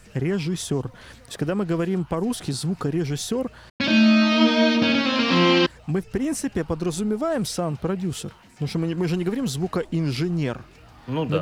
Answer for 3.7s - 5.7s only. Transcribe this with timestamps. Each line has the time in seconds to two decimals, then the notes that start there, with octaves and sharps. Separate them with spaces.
3.81 C#4
3.87 A3 D#4
4.35 A#3
4.82 C#4
4.95 C#4
5.06 C4
5.19 A#3
5.30 F3 C4